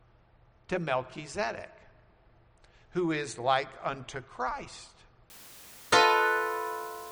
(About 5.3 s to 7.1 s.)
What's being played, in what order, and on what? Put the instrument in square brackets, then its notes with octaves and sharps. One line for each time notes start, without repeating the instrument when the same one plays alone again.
[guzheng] F4 A4 B4 D#5